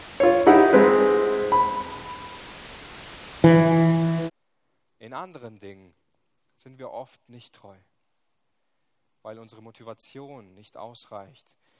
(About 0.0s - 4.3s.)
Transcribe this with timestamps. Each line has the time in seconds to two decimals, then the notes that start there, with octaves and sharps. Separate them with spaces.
0.20 F4 C#5
0.47 D#4 E4 G4 F#5
0.73 G#3 C4 B4
1.52 B5
3.44 E3